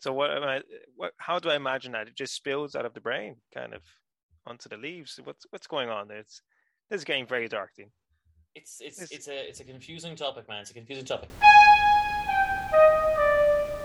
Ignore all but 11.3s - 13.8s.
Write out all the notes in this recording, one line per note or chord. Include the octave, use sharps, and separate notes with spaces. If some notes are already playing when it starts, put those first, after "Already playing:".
G#5
G5
D#5
D5